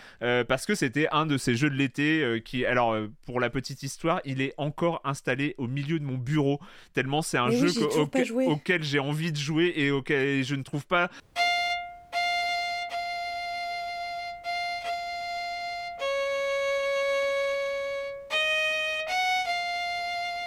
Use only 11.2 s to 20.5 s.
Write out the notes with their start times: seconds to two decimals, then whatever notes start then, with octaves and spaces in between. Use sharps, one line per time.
11.36 F5
12.13 F5
12.90 F5
14.45 F5
14.83 F5
15.99 C#5
18.31 D#5
19.08 F#5
19.47 F5